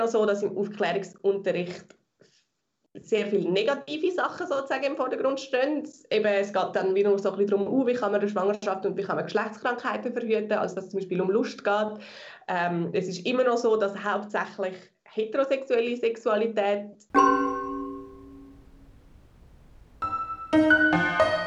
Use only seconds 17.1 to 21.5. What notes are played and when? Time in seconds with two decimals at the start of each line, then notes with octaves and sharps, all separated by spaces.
17.15 C#4 G4 B4 C6
20.02 E6
20.53 D#4
20.70 F#6
20.93 F3
21.20 D#5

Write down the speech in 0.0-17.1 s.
noch so, dass im Aufklärungsunterricht sehr viele negative Sachen sozusagen im Vordergrund stehen. Eben, es geht dann wieder so ein bisschen darum, uh, wie kann man eine Schwangerschaft und wie kann man Geschlechtskrankheiten verhüten, als dass es zum Beispiel um Lust geht. Ähm, es ist immer noch so, dass hauptsächlich heterosexuelle Sexualität